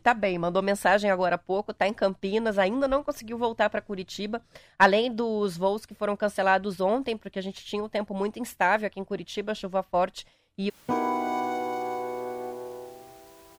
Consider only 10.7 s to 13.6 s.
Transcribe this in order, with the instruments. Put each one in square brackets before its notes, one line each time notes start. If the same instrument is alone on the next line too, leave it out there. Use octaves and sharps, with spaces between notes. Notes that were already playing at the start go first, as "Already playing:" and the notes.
[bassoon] B2 [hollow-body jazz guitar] B3 D#4 A#4 [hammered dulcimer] E4 G4 B4 [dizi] F#5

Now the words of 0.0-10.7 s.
está bem, mandou mensagem agora há pouco, está em Campinas, ainda não conseguiu voltar para Curitiba. Além dos voos que foram cancelados ontem, porque a gente tinha um tempo muito instável aqui em Curitiba, chuva forte e